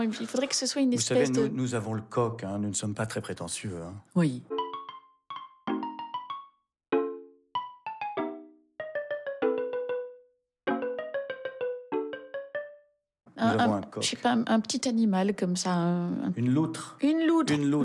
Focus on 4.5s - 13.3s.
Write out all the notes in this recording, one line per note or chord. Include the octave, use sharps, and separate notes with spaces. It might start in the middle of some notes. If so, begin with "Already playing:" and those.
Already playing: C#4 F4 A4
B5
C#6
C6
C#6
C6
A3 C4 D#4 F#4 C6
A#5
A#5
B5
C#6
C#4 F4 A4
B5
A5
G#5
B3 D#4 G4 E5
D#5
D5
D5
C#5
C4 E4 A4 B4
B4
B4
B4
A#3 C#4 F#4 C5
B4
D#5
C#5
C5
C5
B4
D4 F#4 A4
C5
C#5
D5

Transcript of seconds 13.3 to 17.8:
Nous un, avons un, coq. Je sais pas, un, petit animal comme ça. Une loutre. Une loutre. Une loutre.